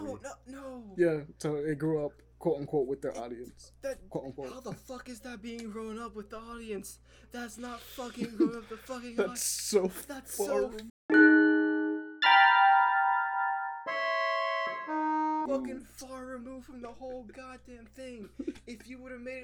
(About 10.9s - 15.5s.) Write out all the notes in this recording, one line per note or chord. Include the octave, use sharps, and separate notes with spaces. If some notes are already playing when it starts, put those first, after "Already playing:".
D#4 G#4 F#6
G5 A#5 B5 F6 A6
C#5 E5 C6
D#4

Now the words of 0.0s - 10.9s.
no, no, no. Yeah, so it grew up quote unquote with their audience. That Quote unquote. how the fuck is that being grown up with the audience? That's not fucking grown up the fucking That's audience. so That's far so removed.